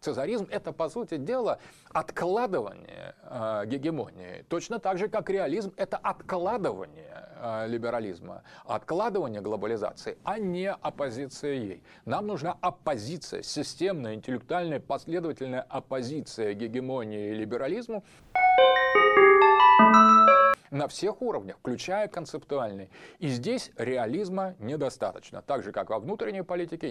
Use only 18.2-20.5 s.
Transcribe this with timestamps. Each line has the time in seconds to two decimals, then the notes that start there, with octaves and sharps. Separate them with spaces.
18.35 F#5
18.58 C5
18.76 A#6
18.95 G#4
19.17 G4
19.42 A5
19.60 B5
19.79 A3
19.94 E6
20.09 E6
20.28 C#5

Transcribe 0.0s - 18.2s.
Цезаризм– это, по сути дела, откладывание э, гегемонии. Точно так же, как реализм– это откладывание э, либерализма, откладывание глобализации, а не оппозиция ей. Нам нужна оппозиция, системная, интеллектуальная, последовательная оппозиция гегемонии и либерализму